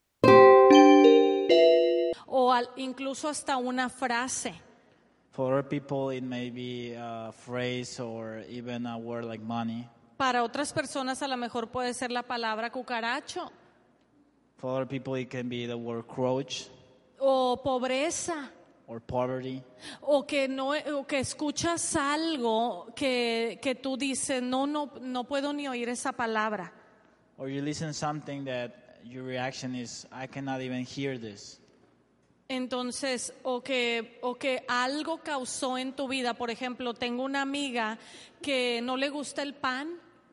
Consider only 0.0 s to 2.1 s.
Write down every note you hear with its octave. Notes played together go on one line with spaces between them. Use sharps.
G4 C5
D4 G5 G7
A#4
F4 B4 E5